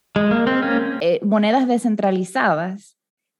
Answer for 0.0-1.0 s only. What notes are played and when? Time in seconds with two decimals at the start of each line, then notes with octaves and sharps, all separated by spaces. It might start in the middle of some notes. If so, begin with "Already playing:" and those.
0.16 G#3
0.31 A#3
0.47 C4
0.62 A#3 C#4